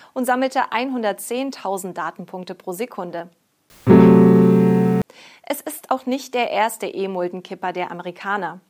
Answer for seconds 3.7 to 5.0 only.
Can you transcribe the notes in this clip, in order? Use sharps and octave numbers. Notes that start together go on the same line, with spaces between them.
C3 F#3 A3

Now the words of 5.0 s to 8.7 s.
Es ist auch nicht der erste E-Muldenkipper der Amerikaner.